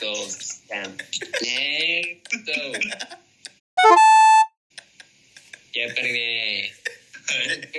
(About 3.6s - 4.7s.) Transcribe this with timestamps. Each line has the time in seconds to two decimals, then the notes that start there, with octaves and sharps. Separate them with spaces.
3.78 F#5
3.84 A4
3.90 F4
3.96 A5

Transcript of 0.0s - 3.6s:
さん。ねーっと。